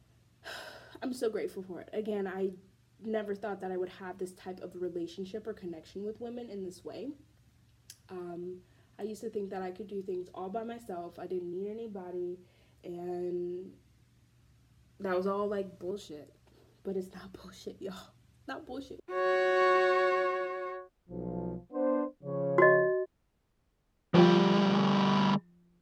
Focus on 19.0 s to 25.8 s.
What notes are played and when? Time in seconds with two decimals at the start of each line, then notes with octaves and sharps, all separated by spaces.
19.12 F#4 C#5
21.10 B1 F3
21.72 B3 D4 C5
22.23 C#3 F3 C#5
22.58 F#4 D#5
24.14 D2 F3 G3 F4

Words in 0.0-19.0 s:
I'm so grateful for it. Again, I never thought that I would have this type of relationship or connection with women in this way. Um, I used to think that I could do things all by myself. I didn't need anybody, and that was all like bullshit. But it's not bullshit, y'all. Not bullshit.